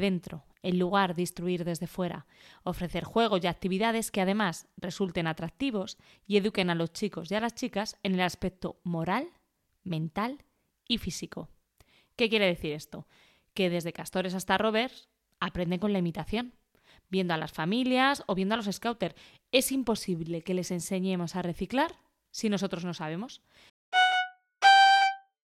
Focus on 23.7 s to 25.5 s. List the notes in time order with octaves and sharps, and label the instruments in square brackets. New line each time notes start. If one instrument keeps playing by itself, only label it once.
[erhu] F#5
G5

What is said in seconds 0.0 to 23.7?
dentro, en lugar de instruir desde fuera, ofrecer juegos y actividades que además resulten atractivos y eduquen a los chicos y a las chicas en el aspecto moral, mental y físico. ¿Qué quiere decir esto? Que desde castores hasta rovers aprenden con la imitación, viendo a las familias o viendo a los scouters. Es imposible que les enseñemos a reciclar si nosotros no sabemos.